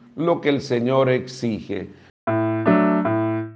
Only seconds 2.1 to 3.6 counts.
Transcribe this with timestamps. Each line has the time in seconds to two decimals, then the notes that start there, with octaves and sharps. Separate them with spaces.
2.27 A2
2.66 F#3 A3 D4
3.05 A2